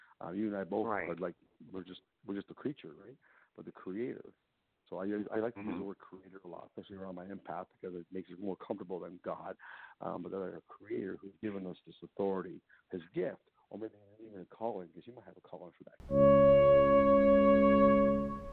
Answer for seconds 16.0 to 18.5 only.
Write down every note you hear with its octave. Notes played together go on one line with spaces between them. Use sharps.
C#2 C#5